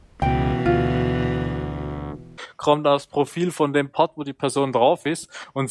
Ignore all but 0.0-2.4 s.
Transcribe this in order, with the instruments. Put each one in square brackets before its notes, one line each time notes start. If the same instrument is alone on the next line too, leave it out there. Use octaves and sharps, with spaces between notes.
[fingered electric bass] C#2 [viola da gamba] B2 E3 [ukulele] G5
[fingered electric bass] D2 [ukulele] F4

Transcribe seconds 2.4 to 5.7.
komme aufs Profil von dem Pod, wo die Person drauf ist und